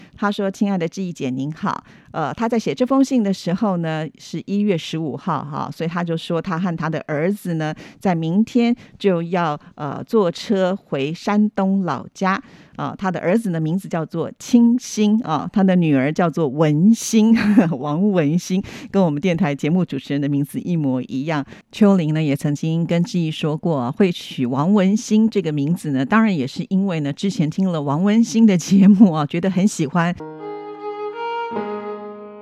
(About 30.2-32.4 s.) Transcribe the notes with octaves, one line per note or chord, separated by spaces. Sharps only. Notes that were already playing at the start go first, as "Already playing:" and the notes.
Already playing: D#3
G#4
G#4
A#4
A#3
G#3 G#4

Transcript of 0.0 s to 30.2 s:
他说：“亲爱的志毅姐，您好。呃，他在写这封信的时候呢，是一月十五号哈，所以他就说他和他的儿子呢，在明天就要呃坐车回山东老家。”啊，他的儿子的名字叫做清新啊，他的女儿叫做文心，王文心，跟我们电台节目主持人的名字一模一样。秋玲呢也曾经跟志毅说过，会取王文心这个名字呢，当然也是因为呢之前听了王文心的节目啊，觉得很喜欢，